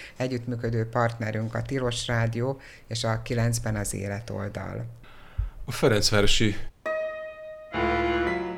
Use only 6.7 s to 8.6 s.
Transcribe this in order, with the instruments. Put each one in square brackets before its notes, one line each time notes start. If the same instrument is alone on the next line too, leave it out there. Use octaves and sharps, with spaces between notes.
[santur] D#5
[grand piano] C#2 A2 [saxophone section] E3 [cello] F4
[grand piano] F#3 B6